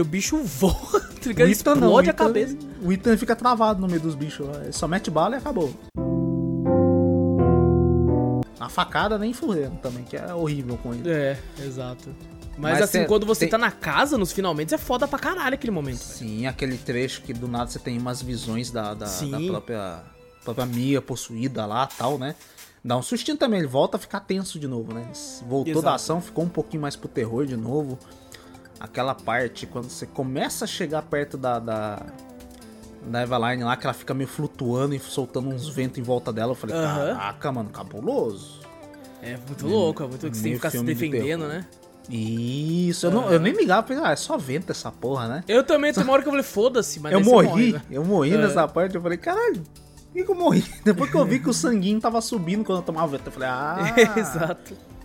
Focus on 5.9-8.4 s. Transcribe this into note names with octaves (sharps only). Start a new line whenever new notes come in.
C2 C3 F3 C4 E4
G2 F3 C4
E2 B2 B3 F4
B2 B3 D4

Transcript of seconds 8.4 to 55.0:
A facada nem furrendo também, que é horrível com ele. É, exato. Mas, Mas assim, tem- quando você tem- tá na casa, nos finalmente, é foda pra caralho aquele momento. velho. Sim, aquele trecho que do nada você tem umas visões da, da, da própria, própria Mia possuída lá tal, né? Dá um sustinho também, ele volta a ficar tenso de novo, né? Voltou Exato. da ação, ficou um pouquinho mais pro terror de novo. Aquela parte, quando você começa a chegar perto da, da, da Eveline lá, que ela fica meio flutuando e soltando uns ventos em volta dela, eu falei, Aham. caraca, mano, cabuloso. É muito louco, é muito louco. Você tem que ficar se de defendendo, terror. né? Isso, eu, não, eu nem ligava, falei, ah, é só vento essa porra, né? Eu também, tem uma hora que eu falei, foda-se, mas eu morri, morre, né? eu morri É. nessa parte, eu falei, caralho, por que, que eu morri? Depois que eu vi que o sanguinho tava subindo quando eu tomava vento, eu falei, ah, Exato.